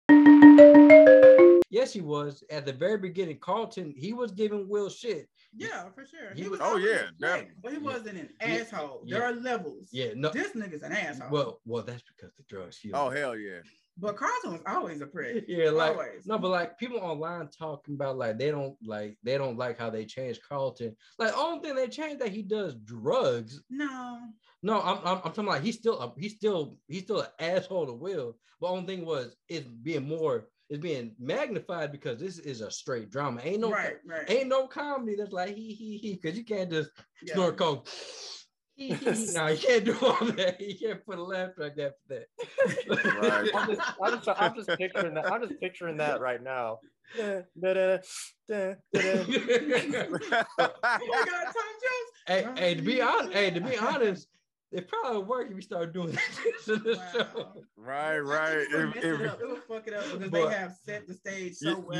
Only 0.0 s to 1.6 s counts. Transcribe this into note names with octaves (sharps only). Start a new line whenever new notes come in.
D4
D4
D4
D5
D4
D#5
C5
C5
F4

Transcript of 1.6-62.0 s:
Yes, he was at the very beginning. Carlton, he was giving Will shit. Yeah, for sure. He He was- was Oh, yeah, a prick, definitely. but he wasn't an Yeah, asshole. There are levels. Yeah, no. This nigga's an asshole. Well, well, that's because the drugs. fueled Oh hell yeah. But Carlton was always a prick. Yeah, like always. no, but like people online talking about like they don't like they don't like how they changed Carlton. Like only thing they changed that he does drugs. No. No, I'm I'm, I'm talking like he's still a, he's still he's still an asshole to Will. But only thing was it's being more it's being magnified because this is a straight drama. Ain't no Right, right. ain't no comedy that's like he he he because you can't just Yeah. snort coke. He, he, he. No, you can't do all that. You can't put a laugh track after that. Right. I'm just, I'm just, I'm just picturing that. I'm just picturing that right now. Da, da, da. Oh God, hey, hey, to be honest, hey, to be honest, it probably would work if we start doing this in the show. Right, right. it would If- if- it up. It would fuck it up because But- they have set the stage so you, well.